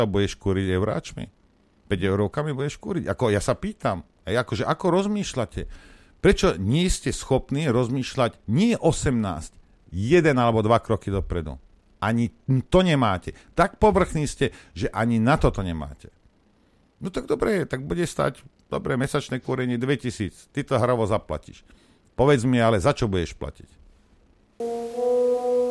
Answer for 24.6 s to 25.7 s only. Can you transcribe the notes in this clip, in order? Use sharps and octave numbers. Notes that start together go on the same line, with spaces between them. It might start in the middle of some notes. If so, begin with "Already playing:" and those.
Already playing: A#3
B3
B3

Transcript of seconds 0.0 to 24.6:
a budeš kúriť euráčmi? eurovkami budeš kúriť. Ako, ja sa pýtam, akože, ako rozmýšľate? Prečo nie ste schopní rozmýšľať nie 18, jeden alebo dva kroky dopredu? Ani to nemáte. Tak povrchní ste, že ani na toto nemáte. No tak dobre, tak bude stať, dobre, mesačné kúrenie 2000, ty to hrovo zaplatíš. Povedz mi ale, za čo budeš platiť?